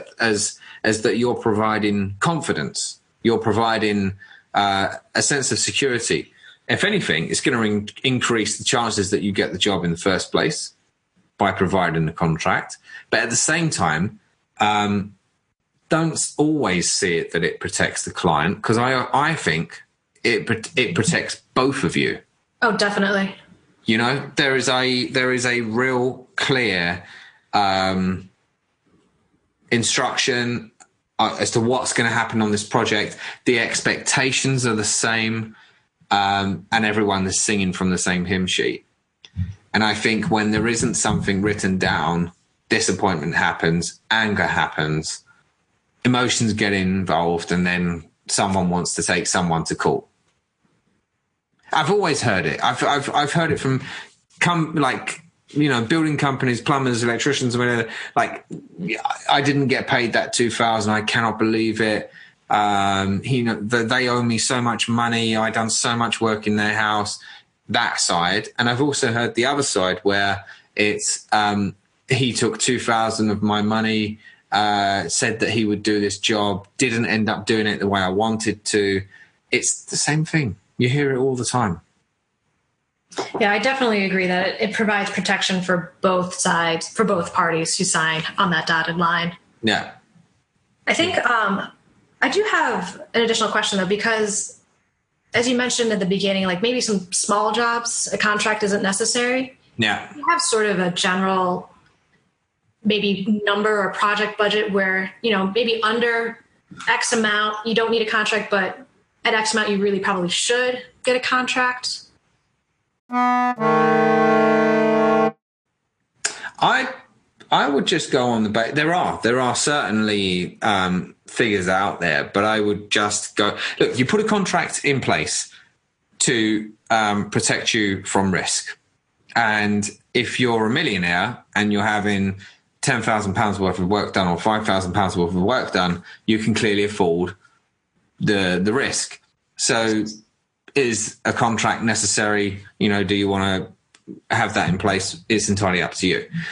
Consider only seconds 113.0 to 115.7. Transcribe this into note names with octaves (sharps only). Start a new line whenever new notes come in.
B3
D#3 A3